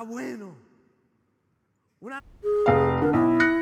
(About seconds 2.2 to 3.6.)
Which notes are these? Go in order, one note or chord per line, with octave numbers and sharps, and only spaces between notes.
G#4
F1 F5
D3 A#4
B1 E4
F#6 A#6 C#7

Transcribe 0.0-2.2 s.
bueno, una